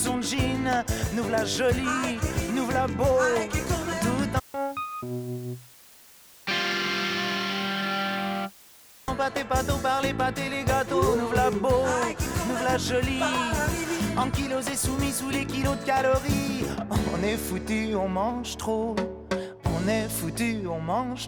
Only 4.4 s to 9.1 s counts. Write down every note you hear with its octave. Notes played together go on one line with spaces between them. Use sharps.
C#4
D#6
B2
G3 F4